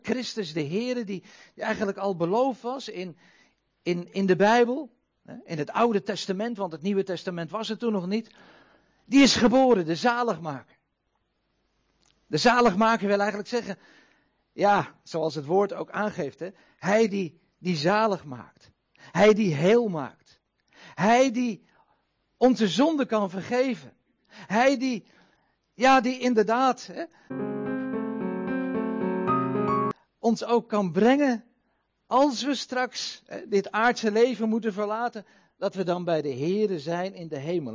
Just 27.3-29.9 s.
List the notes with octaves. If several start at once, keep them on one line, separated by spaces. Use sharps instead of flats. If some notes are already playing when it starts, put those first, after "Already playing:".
Already playing: C#3 F#3 C4
G#3
C4
A3
F#3
C4
A3
F#3
C3 D#6
G#3
C#6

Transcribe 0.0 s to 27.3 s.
Christus de Heere die, die eigenlijk al beloofd was in, in, in de Bijbel. In het Oude Testament, want het Nieuwe Testament was er toen nog niet. Die is geboren, de zaligmaker. De zaligmaker wil eigenlijk zeggen, ja, zoals het woord ook aangeeft, hè, hij die, die zalig maakt. Hij die heel maakt. Hij die onze zonde kan vergeven. Hij die, ja, die inderdaad hè,